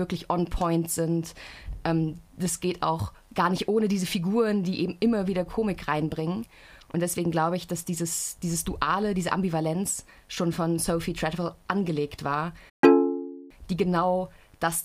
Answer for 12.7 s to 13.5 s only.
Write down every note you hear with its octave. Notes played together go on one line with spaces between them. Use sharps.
C#4 F4 A4 G#5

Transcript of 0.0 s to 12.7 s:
wirklich on point sind. Ähm, das geht auch gar nicht ohne diese Figuren, die eben immer wieder Komik reinbringen. Und deswegen glaube ich, dass dieses, dieses Duale, diese Ambivalenz schon von Sophie Treadwell angelegt war,